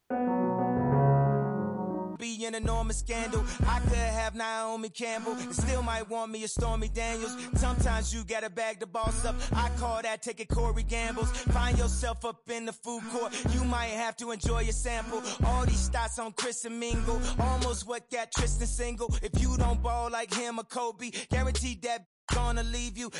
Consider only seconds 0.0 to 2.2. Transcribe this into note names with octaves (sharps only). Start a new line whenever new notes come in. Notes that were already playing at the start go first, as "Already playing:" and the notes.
B3
F#3
B2
B3
C#2
C#3
G#3
G#3
F#3
G#2
F#3
D#4